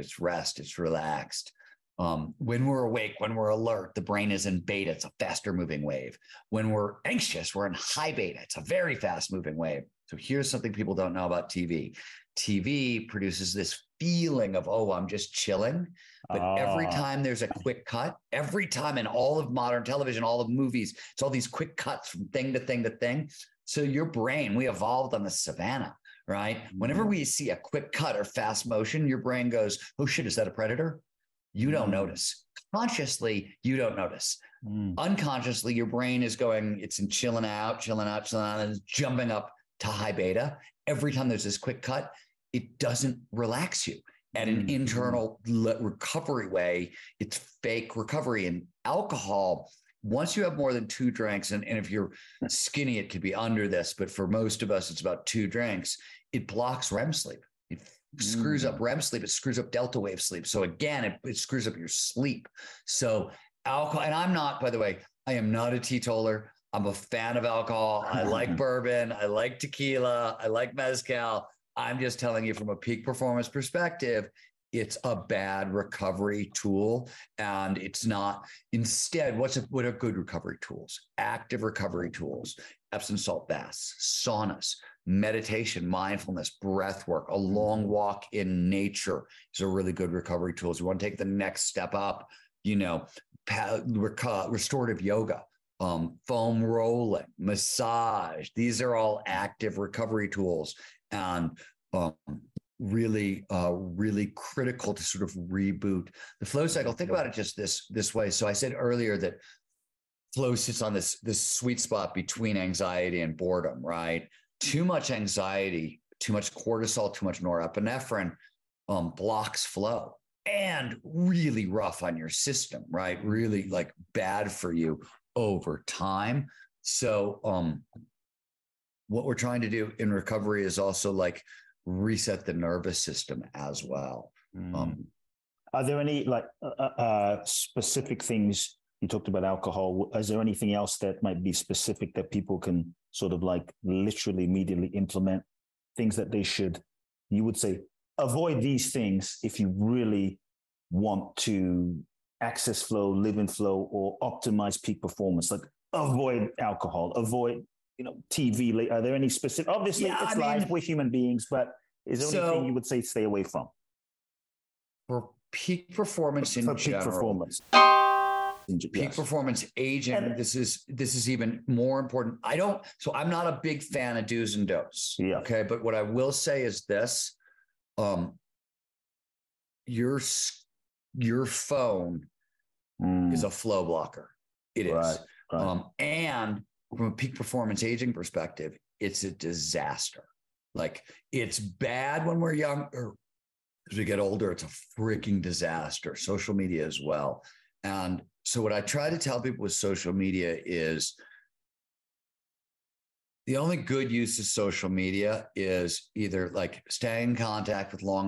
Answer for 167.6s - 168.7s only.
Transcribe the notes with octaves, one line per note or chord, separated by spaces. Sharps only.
G4 D#5 C6 C#6